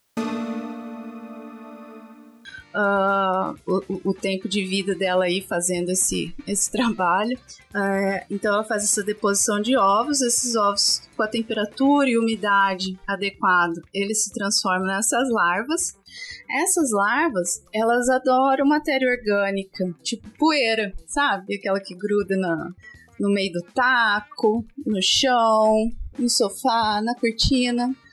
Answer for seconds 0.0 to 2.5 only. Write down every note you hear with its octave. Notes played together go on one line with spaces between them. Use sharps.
A3 A#3 D4 D#6